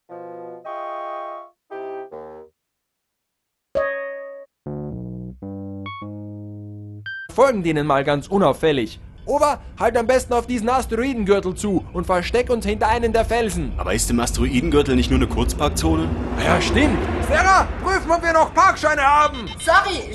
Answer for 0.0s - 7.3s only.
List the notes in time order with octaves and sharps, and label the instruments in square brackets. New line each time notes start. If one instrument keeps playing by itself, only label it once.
[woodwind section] B2 F3
F4 G#4 D#5 E5 G5 C#6
C3 D#4 E4 G4
D#2
[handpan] C#5 D#5
[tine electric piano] D2
B1
G2
C#6
G#2
G6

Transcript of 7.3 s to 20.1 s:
folgen denen mal ganz unauffällig. Ober, halt am besten auf diesen Asteroidengürtel zu und versteck uns hinter einen der Felsen. Aber ist im Asteroidengürtel nicht nur eine Kurzparkzone? Ja, stimmt. Sarah, prüfen, ob wir noch Parkscheine haben. Sorry,